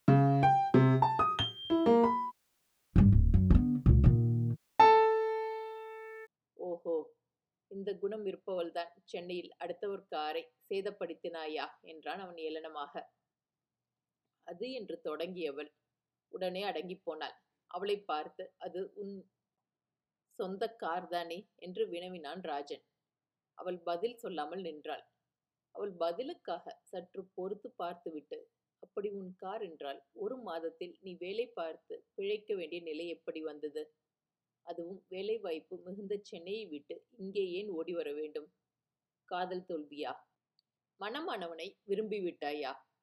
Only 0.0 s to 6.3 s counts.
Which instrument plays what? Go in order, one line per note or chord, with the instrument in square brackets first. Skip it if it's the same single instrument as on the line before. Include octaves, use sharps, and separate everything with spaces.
[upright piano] C#3
G5
C3
A5
D#6
G7
E4
A#3
B5
[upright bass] G#1 G2
D1
F#2
D3 B3
C#2 A#2
A#2 D#3
[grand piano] A4 A5